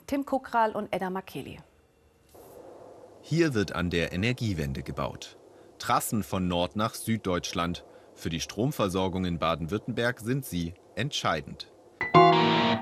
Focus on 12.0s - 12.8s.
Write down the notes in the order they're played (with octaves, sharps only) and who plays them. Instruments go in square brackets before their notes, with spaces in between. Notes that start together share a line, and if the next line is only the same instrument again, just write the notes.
[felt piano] B6
[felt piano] E3 F#4 C6 [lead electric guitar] F5
[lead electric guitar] A2 A#3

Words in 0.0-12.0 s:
Tim Kukral und Edda Makeli. Hier wird an der Energiewende gebaut. Trassen von Nord nach Süddeutschland. Für die Stromversorgung in Baden-Württemberg sind sie entscheidend.